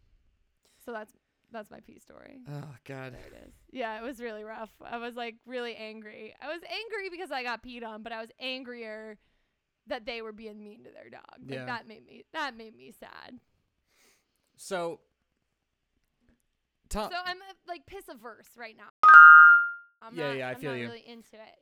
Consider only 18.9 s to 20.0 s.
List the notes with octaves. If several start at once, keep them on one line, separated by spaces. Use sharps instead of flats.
D#6
G6
F6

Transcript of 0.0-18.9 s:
So that's that's my pee story. Oh God. There it is. Yeah, it was really rough. I was like really angry. I was angry because I got peed on, but I was angrier that they were being mean to their dog. Like, Yeah. That made me that made me sad. So Tom So I'm uh, like piss averse right now.